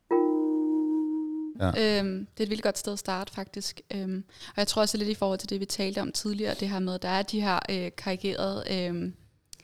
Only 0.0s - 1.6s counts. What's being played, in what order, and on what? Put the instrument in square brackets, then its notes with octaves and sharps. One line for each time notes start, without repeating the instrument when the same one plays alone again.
[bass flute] D#4 [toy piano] F4 A#4 G5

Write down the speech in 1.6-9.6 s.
Ja. Øhm, det er et vildt godt sted at starte, faktisk. Øhm, og jeg tror også lidt i forhold til det, vi talte om tidligere, det her med, at der er de her øh, karigerede øh,